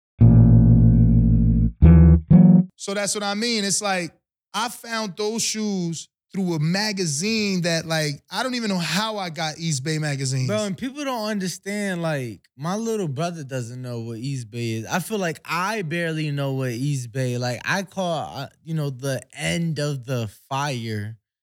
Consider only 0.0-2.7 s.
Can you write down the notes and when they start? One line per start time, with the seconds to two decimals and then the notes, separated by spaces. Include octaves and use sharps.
0.21 A1 A#2
1.82 D#2 E3 F3
2.31 E3 F#3 A#3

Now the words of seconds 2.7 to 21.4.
So that's what I mean. It's like I found those shoes through a magazine that, like, I don't even know how I got East Bay magazines. Bro, and people don't understand. Like, my little brother doesn't know what East Bay is. I feel like I barely know what East Bay. Like, I call, uh, you know, the end of the fire